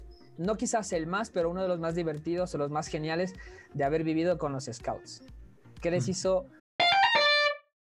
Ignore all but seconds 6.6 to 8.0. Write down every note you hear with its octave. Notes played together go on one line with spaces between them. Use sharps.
F5
G5
A#5
D5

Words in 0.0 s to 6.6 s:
no quizás el más, pero uno de los más divertidos o los más geniales de haber vivido con los Scouts? ¿Qué les hizo